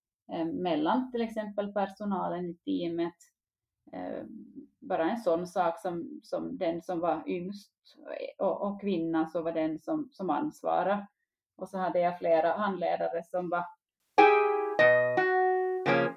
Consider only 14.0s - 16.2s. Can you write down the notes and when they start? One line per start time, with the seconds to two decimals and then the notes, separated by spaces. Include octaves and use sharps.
14.18 E4 G4 G#4 G5 G#5
14.79 B2 D#5
15.17 F#4
15.86 C#3 F3 A#3 C#4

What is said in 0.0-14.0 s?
eh, mellan till exempel personalen i teamet. Eh, bara en sån sak som, som den som var yngst och, och kvinna så var den som, som ansvarade och så hade jag flera handledare som var